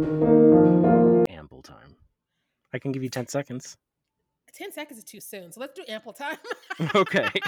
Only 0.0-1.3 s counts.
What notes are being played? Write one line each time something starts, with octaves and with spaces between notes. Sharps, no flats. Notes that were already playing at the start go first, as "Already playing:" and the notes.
Already playing: D#3
A#3 D#4
F3
A#3 F4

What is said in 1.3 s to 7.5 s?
ample time? I can give you 10 seconds. Ten seconds is too soon, so let's do ample time. okay.